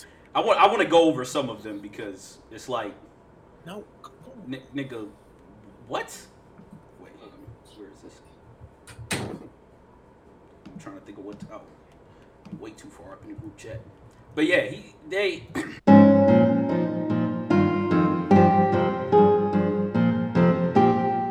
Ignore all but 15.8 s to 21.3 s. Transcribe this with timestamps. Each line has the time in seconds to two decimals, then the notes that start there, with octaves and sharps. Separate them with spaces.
15.87 G#2 F3 C#4
16.28 A#2 F3
16.69 A#2 F3 D#4
17.10 A#2 F3
17.50 G2 D#3 F4
17.91 F2 D#3
18.31 G2 G4
18.36 F3
18.72 F2 C3 F3
19.12 F3 G#4
19.18 G2
19.53 G2 F3
19.94 A#2 F3
20.35 F2 C3 F3
20.75 A#2 F3 G4